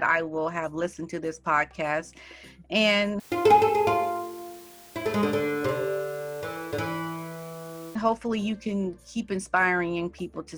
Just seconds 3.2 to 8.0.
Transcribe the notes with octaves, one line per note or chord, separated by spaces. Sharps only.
F4
A4
G#4
A4
G#4
F4
E4
A3
G#3
D3
D3
C3
D3
E3
D3
E3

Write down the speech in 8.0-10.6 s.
hopefully you can keep inspiring young people to